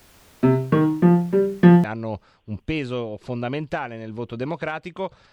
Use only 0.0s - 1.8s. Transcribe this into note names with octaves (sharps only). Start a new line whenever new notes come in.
C3
D#3
F3
G3
F3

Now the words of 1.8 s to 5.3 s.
hanno un peso fondamentale nel voto democratico